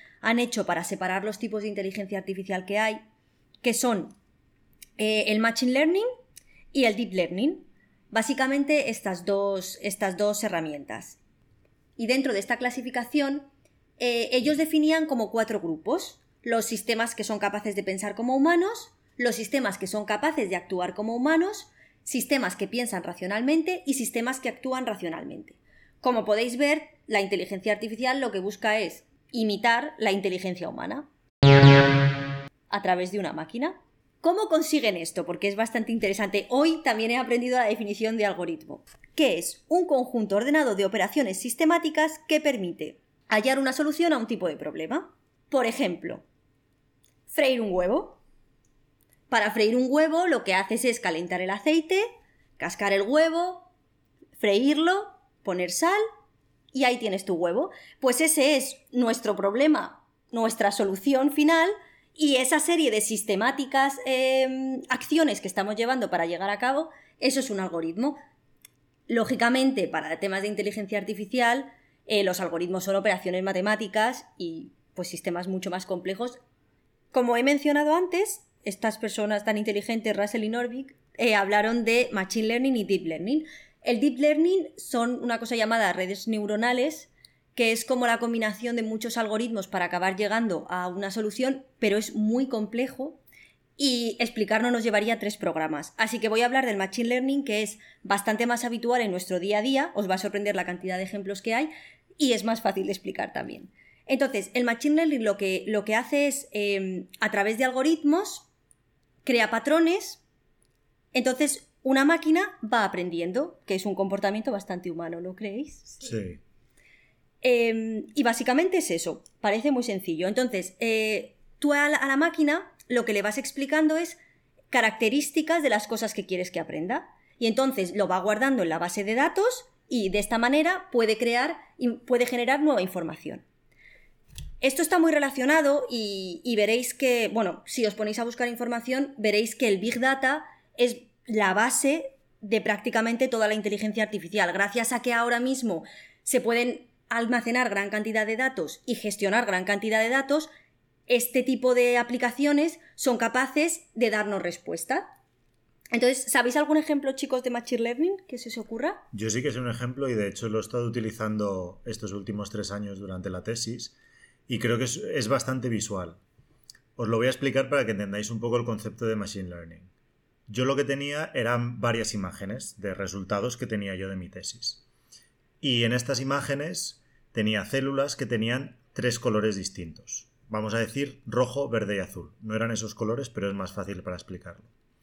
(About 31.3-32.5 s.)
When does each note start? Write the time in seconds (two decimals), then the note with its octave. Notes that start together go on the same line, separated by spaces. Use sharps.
31.43 C#3
31.63 C#3